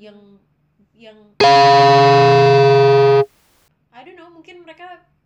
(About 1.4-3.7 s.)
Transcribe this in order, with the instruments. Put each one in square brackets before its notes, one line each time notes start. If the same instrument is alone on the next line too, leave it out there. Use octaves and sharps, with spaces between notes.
[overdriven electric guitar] G#4 F5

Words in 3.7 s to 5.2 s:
I don't know mungkin mereka